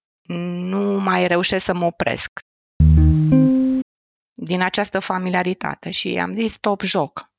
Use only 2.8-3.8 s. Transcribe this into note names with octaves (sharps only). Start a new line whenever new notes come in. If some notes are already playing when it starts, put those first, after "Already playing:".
Already playing: D#2
D#3
C4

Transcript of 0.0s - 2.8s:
nu mai reușesc să mă opresc